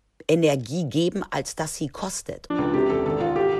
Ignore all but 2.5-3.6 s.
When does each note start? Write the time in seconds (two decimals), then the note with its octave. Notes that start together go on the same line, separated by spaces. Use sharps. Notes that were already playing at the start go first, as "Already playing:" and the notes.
Already playing: F3 D4
2.59 C#2
2.74 C3 G4
2.90 E2 A4
3.06 G#1 A4
3.20 G#1 F4
3.36 G4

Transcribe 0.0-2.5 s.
Energie geben, als dass sie kostet.